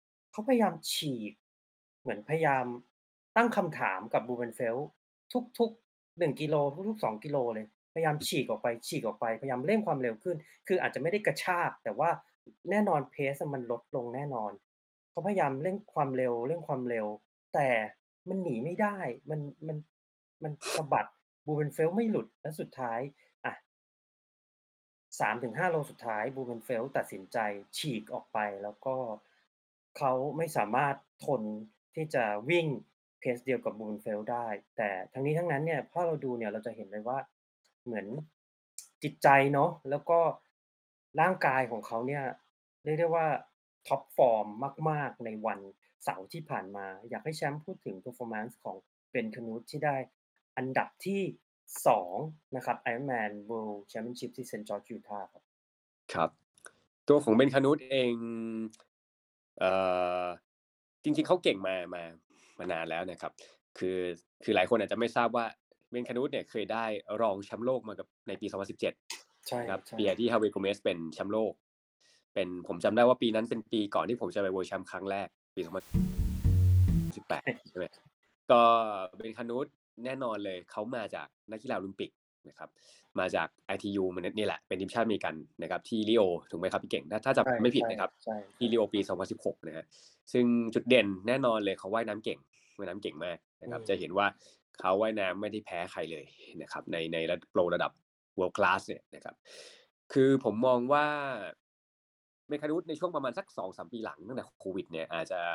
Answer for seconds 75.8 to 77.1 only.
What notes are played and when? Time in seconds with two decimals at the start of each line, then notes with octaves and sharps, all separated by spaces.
75.94 D3 F#3
76.17 D1 D#4
76.44 F#2
76.88 E3